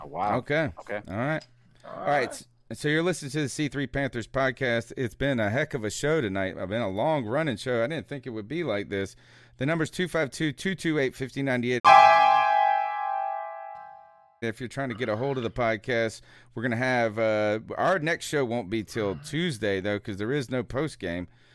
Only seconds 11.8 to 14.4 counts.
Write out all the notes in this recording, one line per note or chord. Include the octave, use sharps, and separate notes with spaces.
E5 G5 G#5 C6 D6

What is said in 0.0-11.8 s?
Oh, wow. Okay. Okay. All right. All right. s- So you're listening to the C3 Panthers podcast. It's been a heck of a show tonight. I've been a long running show. I didn't think it would be like this. The number's 252-228-5098.